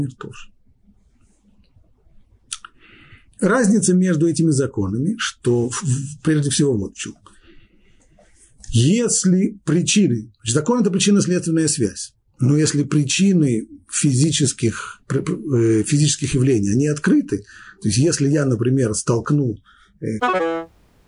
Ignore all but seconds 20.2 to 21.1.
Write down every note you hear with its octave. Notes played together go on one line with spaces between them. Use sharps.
B3
F#4
F#3
E3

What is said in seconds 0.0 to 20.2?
мир тоже. Разница между этими законами, что прежде всего вот в чем. Если причины, закон– это причинно-следственная связь, но если причины физических, э, физических явлений, они открыты, то есть если я, например, столкну э,